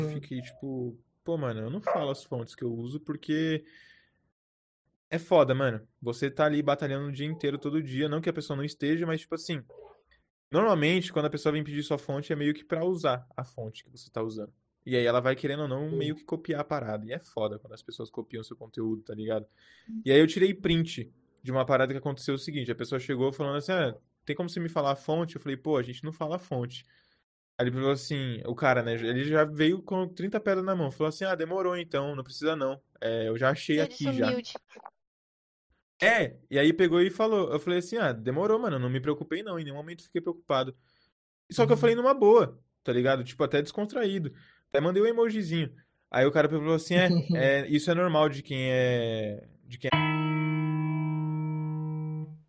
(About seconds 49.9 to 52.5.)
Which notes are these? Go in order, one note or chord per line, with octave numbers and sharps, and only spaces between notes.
D#3 E4 E5 B5